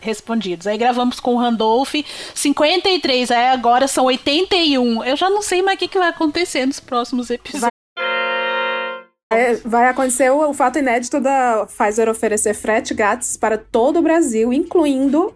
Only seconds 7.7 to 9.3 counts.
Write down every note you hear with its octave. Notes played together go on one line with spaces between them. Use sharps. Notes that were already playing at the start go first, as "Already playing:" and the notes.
F#3 A#3 F4 C5 A#5